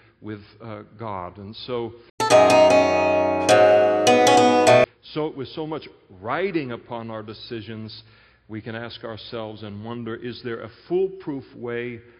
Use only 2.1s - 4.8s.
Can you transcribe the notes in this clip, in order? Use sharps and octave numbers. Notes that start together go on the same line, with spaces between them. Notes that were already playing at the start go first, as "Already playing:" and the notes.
A4
F#2 D#3 G#3 G#4
D#4
C#4
G#2 F#3
B3
C#4
B3
B2 A3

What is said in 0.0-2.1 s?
with uh, God. And so,